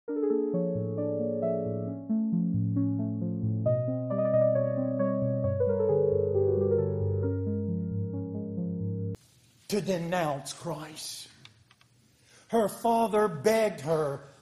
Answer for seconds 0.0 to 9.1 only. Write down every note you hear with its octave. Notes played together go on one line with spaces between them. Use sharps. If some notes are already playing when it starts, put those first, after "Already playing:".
D4 A#4
A4
G#4
A#3 A4
F3 C#5
A2
D4 D5
A#3
F3 E5
A2
C#4
A3
F3
A2
C#4
A3
F3
A2
B2 D#5
C4
G3 D5
D#5
D5
B2 D#5
D5
B2 C#5
C4
G3 C#5
B2
G2 C#5
B4
G3 A#4
A4
D3 G#4
G2
G2 G4
F#4
G3 G4
A#4
D3 A4
G2
C#4 A#4
G#3
F3
G#2
C#4
G#3
F3
G#2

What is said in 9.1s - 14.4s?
to denounce Christ. Her father begged her